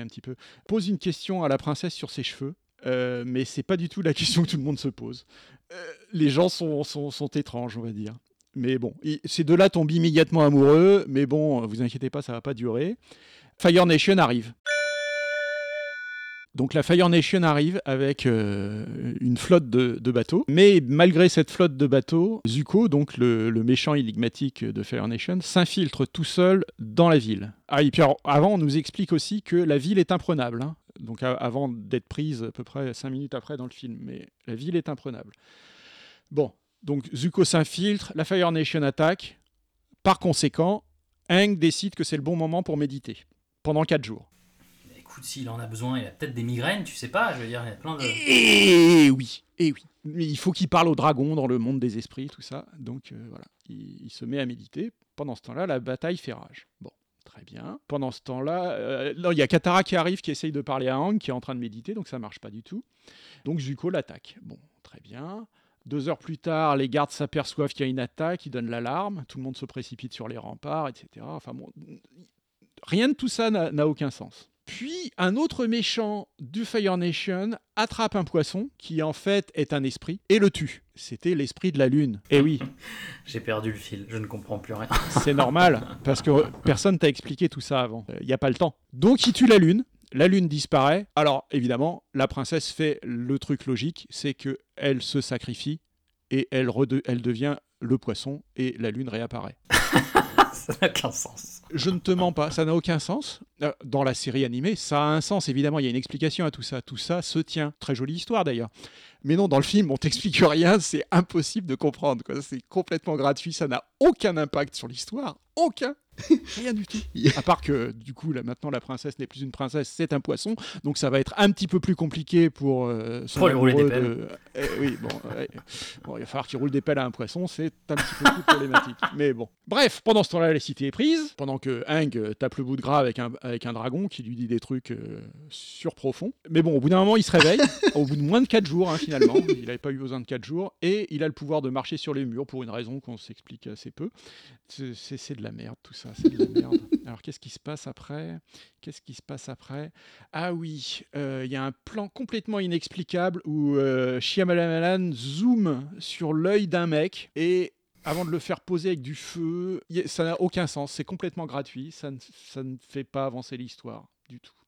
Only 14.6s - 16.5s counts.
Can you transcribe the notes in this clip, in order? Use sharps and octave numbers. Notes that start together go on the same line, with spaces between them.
D5 F#6 A6 D7